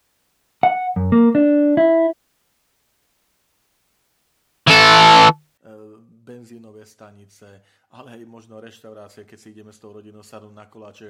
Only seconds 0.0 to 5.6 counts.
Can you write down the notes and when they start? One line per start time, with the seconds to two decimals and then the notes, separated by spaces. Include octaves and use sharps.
0.63 F#5
0.96 F#2
1.12 A#3
1.35 D4
1.77 E4
4.68 E3 A4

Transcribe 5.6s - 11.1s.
benzínové stanice, ale aj možno reštaurácie, keď si ideme s tou rodinou sadnúť na koláče